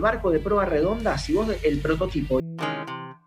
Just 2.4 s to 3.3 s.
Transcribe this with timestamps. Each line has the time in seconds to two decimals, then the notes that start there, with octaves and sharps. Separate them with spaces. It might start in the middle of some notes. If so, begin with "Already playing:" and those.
Already playing: E3
2.58 C3 D#3 G#3 C#4
2.87 C3